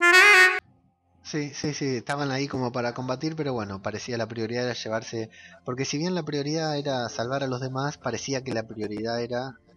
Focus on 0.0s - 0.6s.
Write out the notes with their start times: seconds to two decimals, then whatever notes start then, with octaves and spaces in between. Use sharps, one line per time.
0.02 F4
0.12 F#4
0.23 G#4
0.34 F#4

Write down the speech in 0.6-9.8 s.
Sí, sí, sí, estaban ahí como para combatir, pero bueno, parecía la prioridad era llevarse, porque si bien la prioridad era salvar a los demás, parecía que la prioridad era